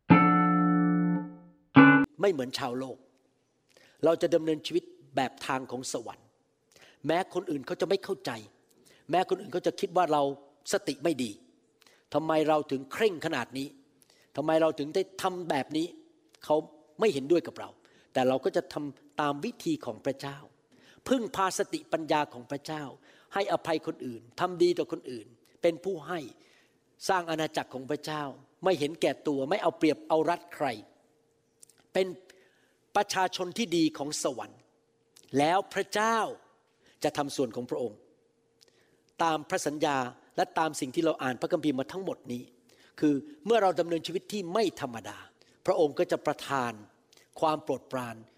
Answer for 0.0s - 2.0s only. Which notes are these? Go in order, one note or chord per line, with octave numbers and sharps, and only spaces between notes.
F3 D4 A4 F#5
D3 C#4 D4 B4